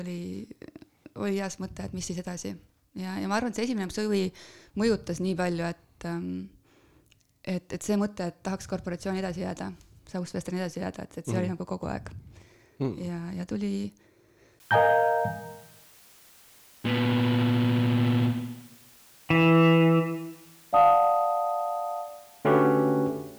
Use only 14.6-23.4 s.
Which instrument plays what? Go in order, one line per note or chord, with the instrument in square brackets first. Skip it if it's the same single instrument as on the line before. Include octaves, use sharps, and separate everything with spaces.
[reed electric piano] A#4 D#5 F5 G#5 A#5 G6
[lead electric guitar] A#2 B3
[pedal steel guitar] E3
[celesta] D5 F5 F#5 A5 D#6
[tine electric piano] D3 A3 C#4 F#4 G4 B4